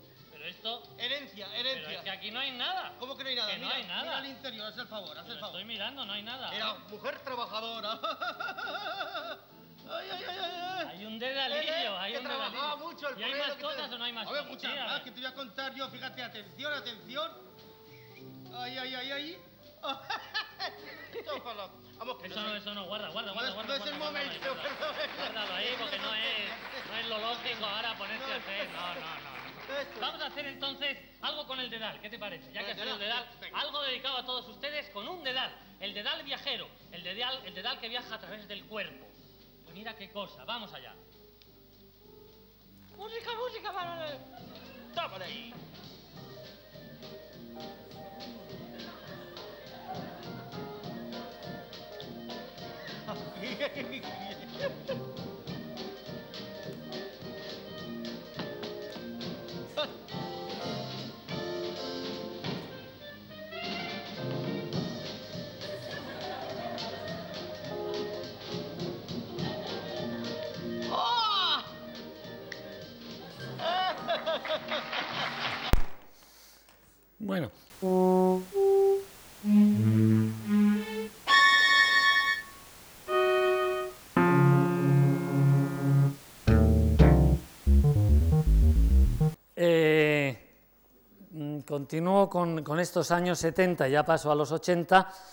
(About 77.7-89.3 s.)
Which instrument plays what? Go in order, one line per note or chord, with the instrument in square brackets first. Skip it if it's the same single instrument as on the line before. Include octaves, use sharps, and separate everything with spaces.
[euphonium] F#3
G4
[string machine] G#3
A2
G#3
A4
[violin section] C#6 A6 A#6
[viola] F#4 D#5
[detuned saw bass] C#3 [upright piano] F3
[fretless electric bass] D#2 A2
C2 D3 D#3 F3
[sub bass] C#2
D3
G#2
D2
E2
D#3
G#1
D#2
A1
C2
D#1
D#3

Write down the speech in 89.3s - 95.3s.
eh, continúo con, estos años 70, ya paso a los 80.